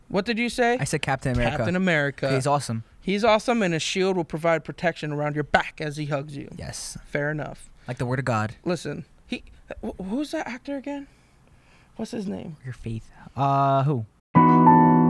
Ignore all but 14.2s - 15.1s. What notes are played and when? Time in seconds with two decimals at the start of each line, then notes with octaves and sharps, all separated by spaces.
14.35 E3 B3 D#4 F#4 B5
14.66 A5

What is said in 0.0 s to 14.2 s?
What did you say? I said Captain America. Captain America. He's awesome. He's awesome, and his shield will provide protection around your back as he hugs you. Yes. Fair enough. Like the word of God. Listen, he wh- who's that actor again? What's his name? Your faith. Uh, who?